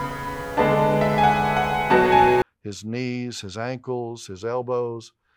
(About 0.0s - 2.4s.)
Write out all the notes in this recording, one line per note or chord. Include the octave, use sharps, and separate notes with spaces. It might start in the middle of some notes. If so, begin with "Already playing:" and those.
Already playing: C#3 B3 B5
D3 G#3 B3 D4 A5
E5
G#5
F#5
F#5
B2 F#3 B3 A5
G#5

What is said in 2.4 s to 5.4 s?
his knees, his ankles, his elbows.